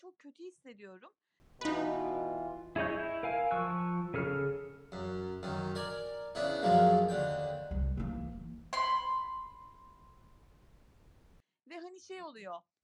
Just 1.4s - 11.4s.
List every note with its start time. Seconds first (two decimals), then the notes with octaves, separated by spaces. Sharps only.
1.61 B2 E3 D#4 F4 B4
2.76 E4 G#4 C#5 D#5 G6
2.99 E4
3.23 A#4 F5 G#5
3.51 F3 C#6 E6 F#6
4.14 C#3 G#4 A4 F6
4.92 F#2
5.43 F#2 D#3
5.75 A#4 D5 G#5
6.35 C#3 B3 D4 E4
6.62 F#2 F3 F#3 G#3 A#3
7.09 D#2 D3 G5
7.71 C2 G#3
7.97 E3 A#3
8.32 E3
8.73 B5 C6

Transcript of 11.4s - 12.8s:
Ve hani şey oluyor